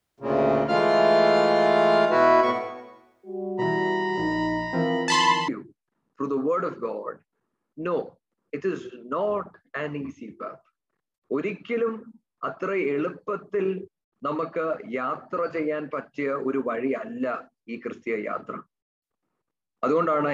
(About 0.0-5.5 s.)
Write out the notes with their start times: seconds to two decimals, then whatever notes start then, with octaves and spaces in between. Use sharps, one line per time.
0.20 D2 A#2 C#3
0.68 E3 G#3 A3 F4 F5 F6
2.11 B2 E4 F#4 B4
2.42 A2 B3 C#6
3.25 G3 F#4
3.58 B2 E3 A#5 B5
4.18 A#1 D#4
4.73 E3 F3 C4 E4 A#4
5.08 D#3 A5 B5 C6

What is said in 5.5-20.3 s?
you through the word of God no it is not an easy path ഒരിക്കലും അത്ര എളുപ്പത്തിൽ നമുക്ക് യാത്ര ചെയ്യാൻ പറ്റിയ ഒരു വഴിയല്ല ഈ ക്രിസ്തീയ യാത്ര. അതുകൊണ്ടാണ്